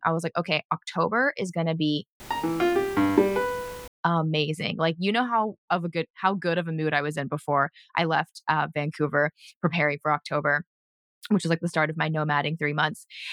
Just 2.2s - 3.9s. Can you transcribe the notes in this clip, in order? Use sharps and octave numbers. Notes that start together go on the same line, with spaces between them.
A#5
E3
F4
G4
G2
G3
B4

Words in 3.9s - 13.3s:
amazing. Like you know how of a good how good of a mood I was in before I left uh, Vancouver preparing for October which was like the start of my nomading three months.